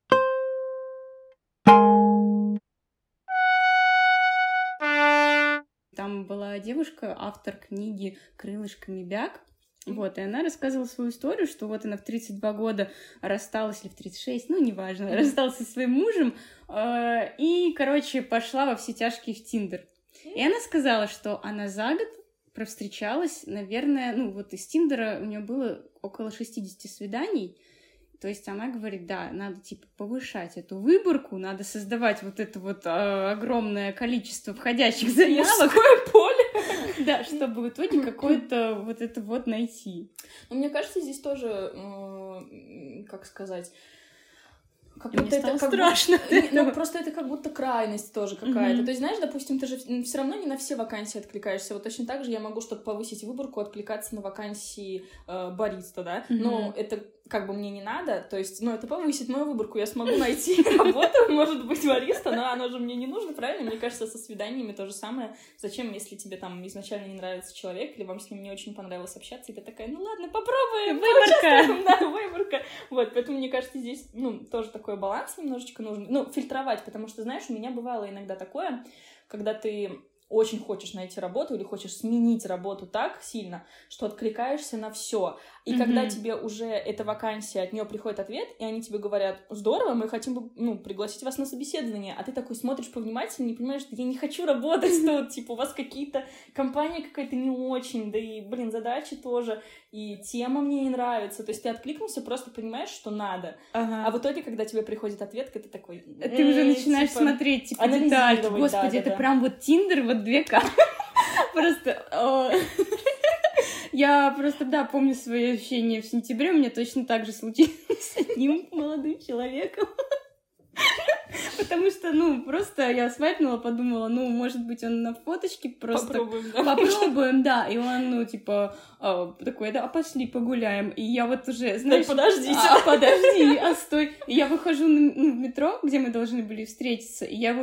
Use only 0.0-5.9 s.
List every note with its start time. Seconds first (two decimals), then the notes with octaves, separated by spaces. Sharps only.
0.12 C5
1.67 G#3 A#4 G#5 C6
3.31 F#5
4.83 D4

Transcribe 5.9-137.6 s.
Там была девушка, автор книги «Крылышками бяг», вот, и она рассказывала свою историю, что вот она в 32 года рассталась, или в 36, ну, неважно, рассталась со своим мужем, э, и, короче, пошла во все тяжкие в Тиндер. И она сказала, что она за год провстречалась, наверное, ну, вот из Тиндера у нее было около 60 свиданий, то есть она говорит, да, надо типа повышать эту выборку, надо создавать вот это вот э, огромное количество входящих заявок. Мужское поле. Да, чтобы в итоге какое-то вот это вот найти. Но мне кажется, здесь тоже, как сказать, как Мне будто это как страшно. Будто, ну, просто это как будто крайность тоже какая-то. Mm-hmm. То есть, знаешь, допустим, ты же все равно не на все вакансии откликаешься. Вот точно так же я могу, чтобы повысить выборку, откликаться на вакансии э, бариста, да. Mm-hmm. Но это как бы мне не надо, то есть, ну, это повысит мою выборку, я смогу найти работу, может быть, бариста, но оно же мне не нужно, правильно? Мне кажется, со свиданиями то же самое. Зачем, если тебе там изначально не нравится человек, или вам с ним не очень понравилось общаться, и ты такая, ну ладно, попробуем, выборка. Да, выборка. Вот, поэтому, мне кажется, здесь, ну, тоже такой баланс немножечко нужно, ну, фильтровать, потому что, знаешь, у меня бывало иногда такое, когда ты очень хочешь найти работу или хочешь сменить работу так сильно, что откликаешься на все. И mm-hmm. когда тебе уже эта вакансия, от нее приходит ответ, и они тебе говорят, здорово, мы хотим ну, пригласить вас на собеседование, а ты такой смотришь повнимательнее и понимаешь, я не хочу работать тут, типа у вас какие-то компания какая-то не очень, да и, блин, задачи тоже, и тема мне не нравится. То есть ты откликнулся, просто понимаешь, что надо. Ага. А в итоге, когда тебе приходит ответ, ты такой... Ты уже начинаешь типа, смотреть, типа, детальки. Господи, это прям вот Тиндер, вот две к Просто... Я просто, да, помню свои ощущения в сентябре. У меня точно так же случилось с одним молодым человеком. Потому что, ну, просто я свайпнула, подумала, ну, может быть, он на фоточке просто... Попробуем, да? Попробуем, да. И он, ну, типа, а, такой, да, а пошли погуляем. И я вот уже, знаешь... Да, подождите. А, подожди, а стой. И я выхожу на, ну, в метро, где мы должны были встретиться, и я его